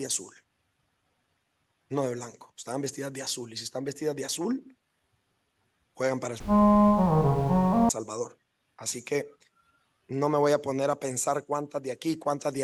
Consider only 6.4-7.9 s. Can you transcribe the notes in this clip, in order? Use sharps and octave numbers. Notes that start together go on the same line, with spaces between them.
G#3
F#3
D#3
C#3
C#3
F#3
A#3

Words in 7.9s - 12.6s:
Salvador. Así que no me voy a poner a pensar cuántas de aquí, cuántas de